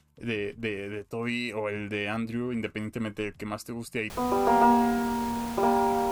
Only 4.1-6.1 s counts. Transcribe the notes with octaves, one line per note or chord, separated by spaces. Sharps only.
B3
G3
A#3
A#3
G3
A#3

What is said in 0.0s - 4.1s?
de, de, de Toby o el de Andrew, independientemente de que más te guste, ahí